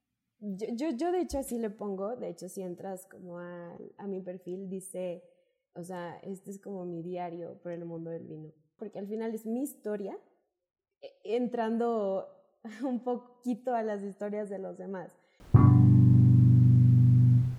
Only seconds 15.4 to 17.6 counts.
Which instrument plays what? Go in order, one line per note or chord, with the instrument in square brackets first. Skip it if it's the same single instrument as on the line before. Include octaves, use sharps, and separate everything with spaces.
[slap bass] G2 B2 F3 D4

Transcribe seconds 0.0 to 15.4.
yo, yo, de hecho así le pongo, de hecho si entras como a, a mi perfil dice, o sea, este es como mi diario por el mundo del vino, porque al final es mi historia entrando un poquito a las historias de los demás.